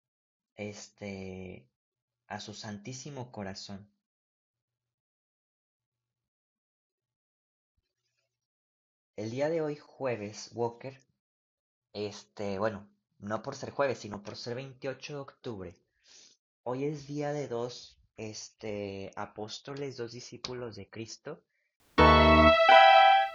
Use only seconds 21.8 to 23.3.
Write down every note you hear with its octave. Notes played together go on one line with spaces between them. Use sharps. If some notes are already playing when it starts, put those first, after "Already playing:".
D#2 D#4 A4 B4 E5 C#6
F#5 G5 B5 G#6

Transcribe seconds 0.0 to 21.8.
este a su santísimo corazón. El día de hoy, jueves, Walker, este, bueno, no por ser jueves, sino por ser 28 de octubre, hoy es día de dos, este, apóstoles, dos discípulos de Cristo,